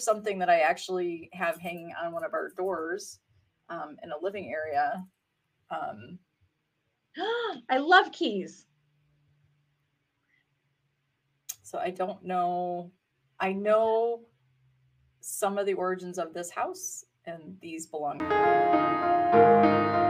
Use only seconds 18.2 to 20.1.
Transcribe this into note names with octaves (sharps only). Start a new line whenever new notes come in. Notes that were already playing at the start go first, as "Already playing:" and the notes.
Already playing: F2 D#4
G#4
F4
D#4
F4
G#2 D#3 F4
D#4
F4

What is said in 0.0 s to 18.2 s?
something that I actually have hanging on one of our doors um, in a living area. Um, I love keys. So I don't know. I know some of the origins of this house, and these belong